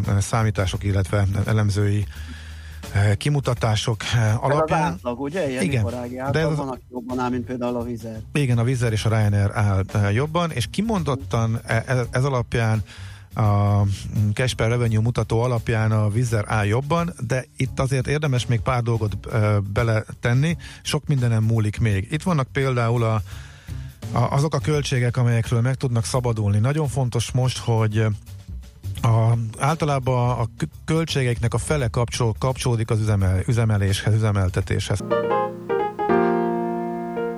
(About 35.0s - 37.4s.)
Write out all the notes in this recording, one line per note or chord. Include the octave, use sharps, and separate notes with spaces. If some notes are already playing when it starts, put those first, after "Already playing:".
Already playing: A#2 F3 G#3
A#4 D5
A#4
G#4 C5
G4 A#4
G#4
G#4
F3 A#3 F4 G4
A#4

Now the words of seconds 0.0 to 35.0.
számítások, illetve elemzői kimutatások eh, alapján. Ez az átlag, ugye? Ilyen igen. De ez van, aki jobban áll, mint például a Vizer. Igen, a Vizer és a Ryanair áll eh, jobban, és kimondottan ez, ez alapján a cash per revenue mutató alapján a Vizer áll jobban, de itt azért érdemes még pár dolgot beletenni, sok mindenem múlik még. Itt vannak például a, a, azok a költségek, amelyekről meg tudnak szabadulni. Nagyon fontos most, hogy a, általában a költségeiknek a fele kapcsol, kapcsolódik az üzemel, üzemeléshez, üzemeltetéshez.